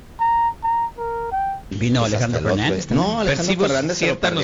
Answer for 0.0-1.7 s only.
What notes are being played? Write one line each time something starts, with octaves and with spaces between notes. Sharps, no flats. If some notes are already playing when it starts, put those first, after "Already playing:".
A#5
A#5
A#4
G5